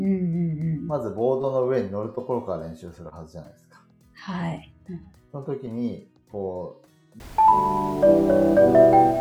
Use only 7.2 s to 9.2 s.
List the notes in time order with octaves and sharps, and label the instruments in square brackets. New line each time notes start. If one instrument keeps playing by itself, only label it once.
[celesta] A5
[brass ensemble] G2 D3 A3 D4 F#4 [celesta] B5
[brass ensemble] G2 E3 B3 E4 G4 [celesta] D5
[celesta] C#5
[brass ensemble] B2 G3 B3 E4 [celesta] D5
[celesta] E5
G5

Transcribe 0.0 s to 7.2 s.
うんうんうん。まずボードの上に乗るところから練習するはずじゃないですか。はい。うんその時に、こう、